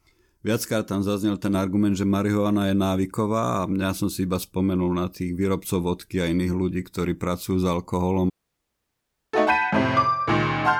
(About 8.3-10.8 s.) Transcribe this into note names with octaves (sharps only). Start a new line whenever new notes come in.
A3 D#4 F#4 A4
F#5 A5 B5 G6 B6 D#7
F2 A2 C3
D6
C#2 A#2 D#3
F#5 A5 C6 F6 G6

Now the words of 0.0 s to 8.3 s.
Viackrát tam zaznel ten argument, že marihuana je návyková a mňa som si iba spomenul na tých výrobcov vodky a iných ľudí, ktorí pracujú s alkoholom